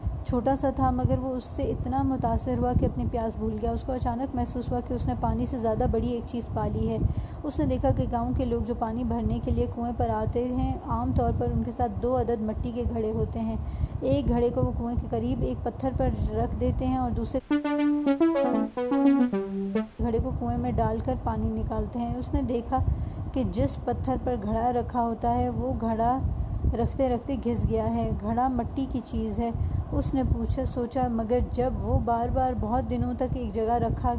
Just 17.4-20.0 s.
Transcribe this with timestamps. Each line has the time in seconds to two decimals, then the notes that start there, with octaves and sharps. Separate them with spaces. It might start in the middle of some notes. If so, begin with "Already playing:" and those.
17.51 D4
17.64 D4
17.78 D4
18.06 C#4
18.20 E4
18.35 C#4
18.44 B3
18.53 A3
18.77 B3
18.91 C#4
19.05 C#4
19.19 B3
19.33 G3
19.75 A3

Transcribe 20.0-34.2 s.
گھڑے کو کنویں میں ڈال کر پانی نکالتے ہیں۔ اس نے دیکھا کہ جس پتھر پر گھڑا رکھا ہوتا ہے، وہ گھڑا رکھتے رکھتے گھس گیا ہے۔ گھڑا مٹی کی چیز ہے۔ اس نے پوچھا، سوچا، مگر جب وہ بار بار بہت دنوں تک ایک جگہ رکھا